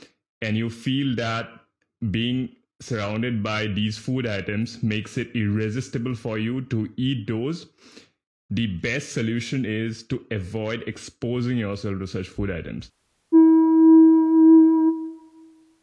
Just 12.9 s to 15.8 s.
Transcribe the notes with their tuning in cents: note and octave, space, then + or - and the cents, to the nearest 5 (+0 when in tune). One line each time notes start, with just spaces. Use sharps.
E4 -40